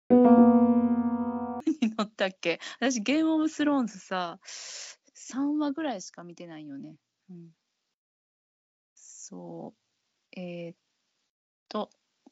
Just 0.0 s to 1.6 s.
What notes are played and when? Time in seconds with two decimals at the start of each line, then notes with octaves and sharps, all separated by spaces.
0.10 B3
0.24 A#3
0.38 B3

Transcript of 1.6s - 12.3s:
に乗ったっけ？私ゲームオブスローンズさ3話ぐらいしか見てないよね。うん、そうえーっと